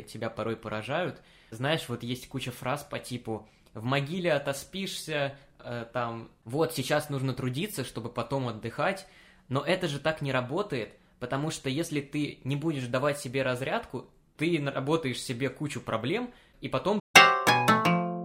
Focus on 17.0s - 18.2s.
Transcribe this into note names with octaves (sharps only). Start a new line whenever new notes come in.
F#4 G4 C5 C#5 E5 F#5
B2 G#5
A3
F3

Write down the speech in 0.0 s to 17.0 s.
тебя порой поражают. Знаешь, вот есть куча фраз по типу «в могиле отоспишься», э, там «вот сейчас нужно трудиться, чтобы потом отдыхать», но это же так не работает, потому что если ты не будешь давать себе разрядку, ты наработаешь себе кучу проблем, и потом